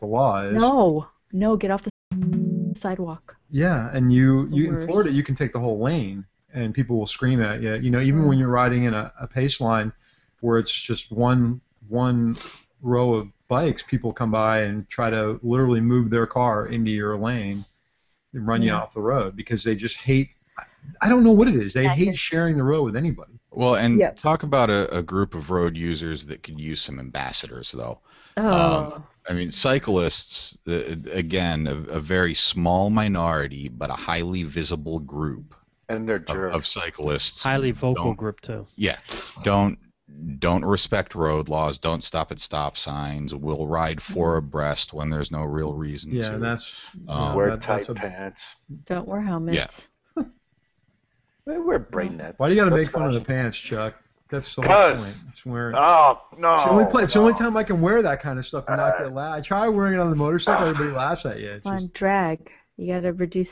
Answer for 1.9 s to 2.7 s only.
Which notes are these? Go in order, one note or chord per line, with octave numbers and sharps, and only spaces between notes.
F#3
E3
A3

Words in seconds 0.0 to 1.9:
the law is. No, no, get off the